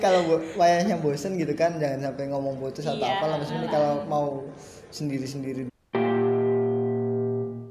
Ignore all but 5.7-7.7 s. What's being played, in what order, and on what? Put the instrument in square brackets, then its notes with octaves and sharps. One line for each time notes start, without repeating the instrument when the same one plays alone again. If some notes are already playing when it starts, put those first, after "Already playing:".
[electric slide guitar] A#2 G4